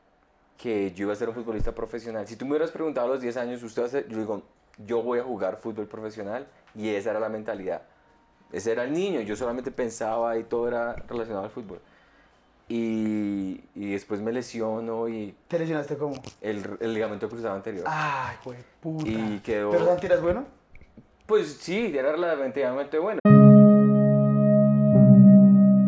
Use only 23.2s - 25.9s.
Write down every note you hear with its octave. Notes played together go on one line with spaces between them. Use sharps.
C#3 G#3 D#5
C3 G3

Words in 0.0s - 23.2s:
que yo iba a ser un futbolista profesional. Si tú me hubieras preguntado a los 10 años, usted va a ser, yo digo, yo voy a jugar fútbol profesional y esa era la mentalidad. Ese era el niño, yo solamente pensaba y todo era relacionado al fútbol. Y, y después me lesiono y ¿Te lesionaste cómo? el, el ligamento cruzado anterior. Ay, güey, puta. Y quedó- ¿Pero Santi eras bueno? Pues sí, era relativamente bueno.